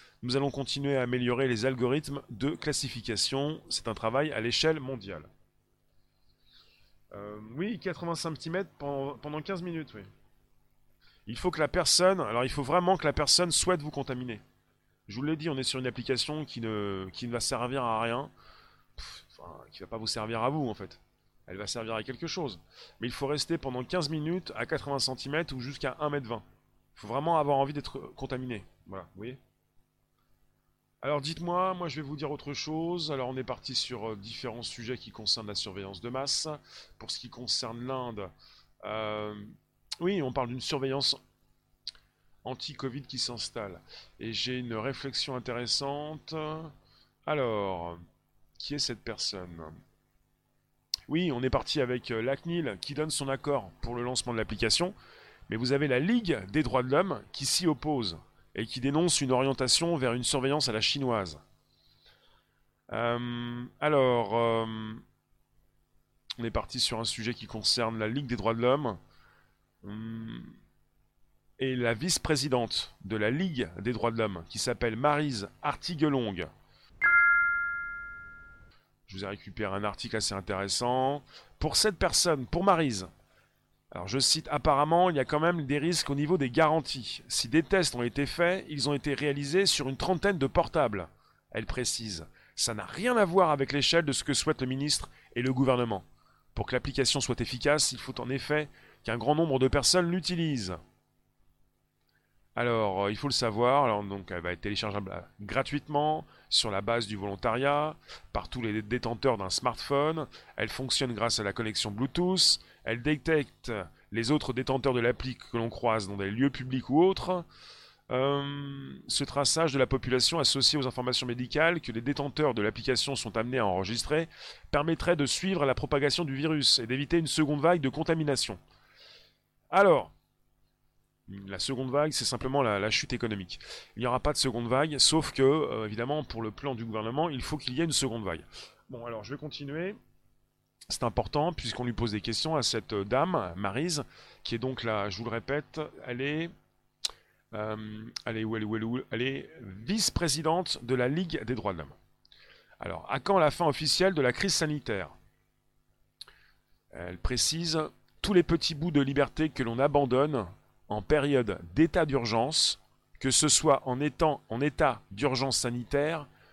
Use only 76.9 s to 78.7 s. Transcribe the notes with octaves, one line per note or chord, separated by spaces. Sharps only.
F6 G#6 C7